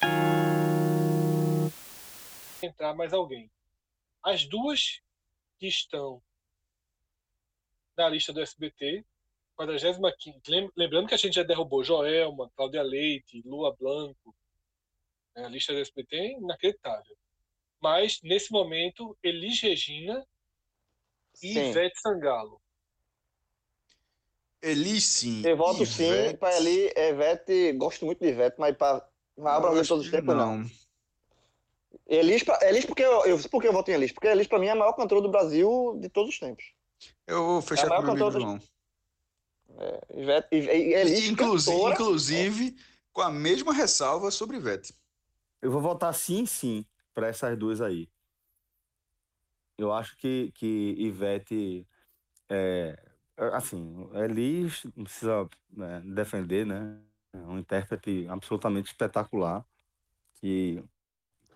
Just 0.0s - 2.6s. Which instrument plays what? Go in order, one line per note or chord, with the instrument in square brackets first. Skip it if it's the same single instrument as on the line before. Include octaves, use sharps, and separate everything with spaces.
[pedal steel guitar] D#3 F#3 F4 G#5